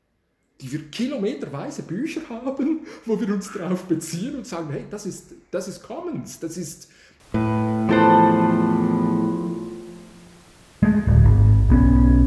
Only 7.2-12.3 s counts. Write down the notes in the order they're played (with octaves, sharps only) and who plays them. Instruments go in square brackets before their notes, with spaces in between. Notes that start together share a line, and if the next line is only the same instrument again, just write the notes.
[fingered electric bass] A2 [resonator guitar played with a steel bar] B4
[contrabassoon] E2 [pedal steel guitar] F3 B4 [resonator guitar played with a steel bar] G4 A4 C5
[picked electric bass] G#3 A3
D1
G#1
B1 B3 C#4